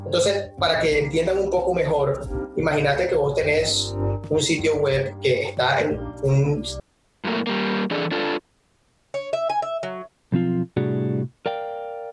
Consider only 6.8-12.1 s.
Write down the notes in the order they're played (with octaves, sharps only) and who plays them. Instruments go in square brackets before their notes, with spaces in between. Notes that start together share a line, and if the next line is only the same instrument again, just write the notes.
[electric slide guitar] F#2 A2 A3 A#3
G3 A#3
E3 D4 G#4 A4 D5
D4 F4 A4
[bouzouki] C#5
E5
G#5
E5
F#3
[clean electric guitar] B1 F3 C4 F4
A2 C3 G3 D4 F#4 G#4
A#4 D5 F5 G5